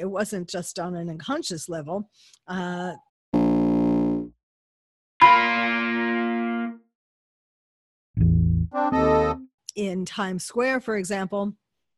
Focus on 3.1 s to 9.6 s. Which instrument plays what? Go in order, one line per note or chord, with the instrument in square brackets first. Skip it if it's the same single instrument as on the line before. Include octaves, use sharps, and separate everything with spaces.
[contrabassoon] A#1
[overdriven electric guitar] A#3 F4 [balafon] B5
[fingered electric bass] A1 E2
[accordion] C4 D4
[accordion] D#2 A4 D#5 [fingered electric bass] C4